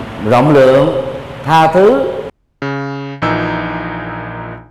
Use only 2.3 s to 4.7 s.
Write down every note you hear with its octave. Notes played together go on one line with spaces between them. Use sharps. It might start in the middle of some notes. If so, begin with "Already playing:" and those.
C#3
A#1 A#2 E3 D#4 E6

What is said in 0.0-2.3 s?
rộng lượng tha thứ